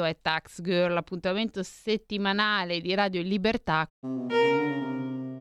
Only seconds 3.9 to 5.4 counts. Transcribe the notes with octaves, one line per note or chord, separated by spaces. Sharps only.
C3
B2
B2 A#4
C3
C#3
D3
C#3
C3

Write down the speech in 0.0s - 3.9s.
è Tax Girl, l'appuntamento settimanale di Radio Libertà